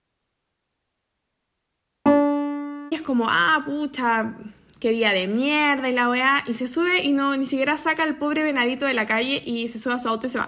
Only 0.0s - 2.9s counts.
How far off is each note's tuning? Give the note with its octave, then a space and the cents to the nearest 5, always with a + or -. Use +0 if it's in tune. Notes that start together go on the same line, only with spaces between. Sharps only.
D4 -30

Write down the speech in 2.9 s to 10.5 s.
es como, ah, pucha, qué día de mierda y la weá, y se sube y no, ni siquiera saca al pobre venadito de la calle y se sube a su auto y se va.